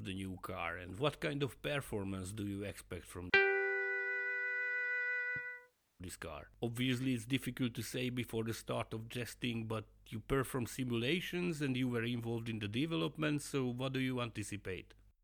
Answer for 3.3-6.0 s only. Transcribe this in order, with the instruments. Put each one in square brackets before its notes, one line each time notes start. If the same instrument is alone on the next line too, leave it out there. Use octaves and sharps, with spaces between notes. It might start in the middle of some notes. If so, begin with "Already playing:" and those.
[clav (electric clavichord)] G4 [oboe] B4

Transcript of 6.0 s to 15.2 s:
this car? Obviously, it's difficult to say before the start of testing, but you perform simulations and you were involved in the development, so what do you anticipate?